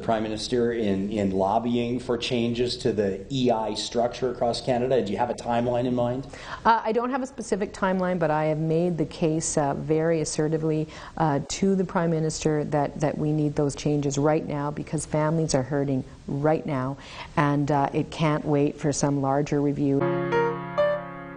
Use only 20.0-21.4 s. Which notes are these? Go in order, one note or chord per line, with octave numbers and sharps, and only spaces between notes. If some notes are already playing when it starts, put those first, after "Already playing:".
Already playing: C#3 F3 C#4
A#4
D5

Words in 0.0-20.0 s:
Prime Minister in, in lobbying for changes to the EI structure across Canada? Do you have a timeline in mind? Uh, I don't have a specific timeline, but I have made the case uh, very assertively uh, to the Prime Minister that, that we need those changes right now because families are hurting right now, and uh, it can't wait for some larger review.